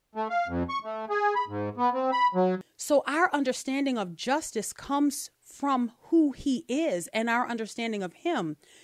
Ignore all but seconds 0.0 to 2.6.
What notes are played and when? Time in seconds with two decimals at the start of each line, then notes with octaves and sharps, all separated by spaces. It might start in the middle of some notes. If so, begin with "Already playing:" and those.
0.15 A3
0.30 F5
0.47 F2
0.69 C#6
0.84 A3
1.10 G#4
1.35 B5
1.48 G#2
1.77 B3
1.94 C4
2.12 B5
2.35 F#3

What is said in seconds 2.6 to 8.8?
So our understanding of justice comes from who he is and our understanding of him.